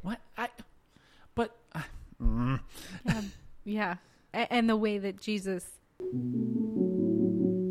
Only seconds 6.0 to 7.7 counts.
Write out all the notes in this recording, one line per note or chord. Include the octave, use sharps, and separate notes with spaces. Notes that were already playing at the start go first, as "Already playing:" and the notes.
Already playing: F#4
B2
A3
A3
F#3
A2
F#3
F#3